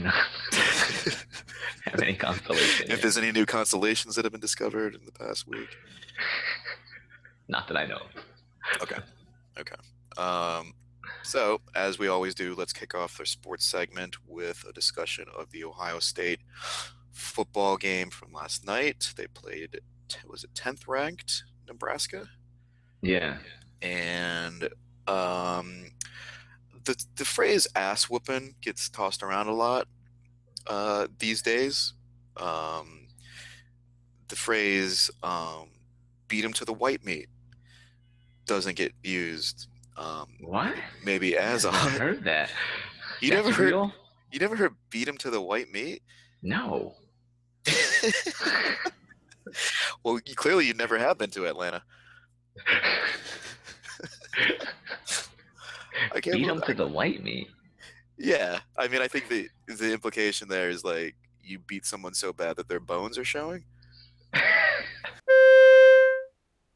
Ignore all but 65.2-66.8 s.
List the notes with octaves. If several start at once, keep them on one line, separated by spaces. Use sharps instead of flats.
C5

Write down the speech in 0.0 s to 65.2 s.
not have any consolation. if yet. there's any new constellations that have been discovered in the past week. Not that I know. Okay, Okay. Um, so, as we always do, let's kick off the sports segment with a discussion of the Ohio State football game from last night. They played, was it 10th ranked Nebraska? Yeah. And um, the, the phrase ass whooping gets tossed around a lot uh, these days. Um, the phrase um, beat him to the white meat doesn't get used um, What? maybe as I a heard that. you That's never heard real? you never heard beat him to the white meat No. well you, clearly you never have been to atlanta i can't Beat him to the white meat. yeah i mean i think the the implication there is like you beat someone so bad that their bones are showing